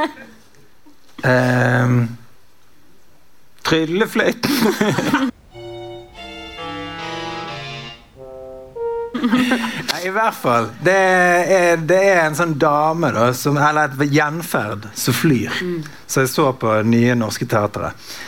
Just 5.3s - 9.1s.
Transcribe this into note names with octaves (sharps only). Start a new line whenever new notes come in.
A#2 F#5
C2 A4 F5
G2 E3
A#2 G#3 A#4 B5
C#3 A#3 F4 D5
C3
A#4